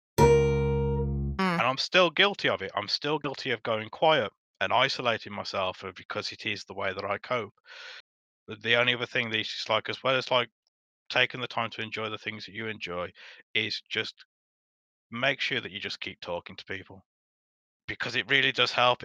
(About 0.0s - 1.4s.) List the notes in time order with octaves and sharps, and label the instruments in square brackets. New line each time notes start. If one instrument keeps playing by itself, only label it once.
[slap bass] C#2 [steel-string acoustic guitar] A#4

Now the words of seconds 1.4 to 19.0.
and I'm still guilty of it. I'm still guilty of going quiet and isolating myself uh, because it is the way that I cope. But the only other thing that is just like, as well as like taking the time to enjoy the things that you enjoy, is just make sure that you just keep talking to people because it really does help.